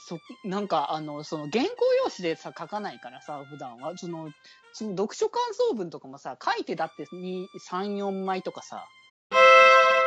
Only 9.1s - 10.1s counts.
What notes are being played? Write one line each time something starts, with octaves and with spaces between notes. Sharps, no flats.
C5 E5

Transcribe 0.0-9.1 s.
そ、なんか、あの、その原稿用紙でさ、書かないからさ、普段は。その、その読書感想文とかもさ、書いてだって2、3、4枚とかさ。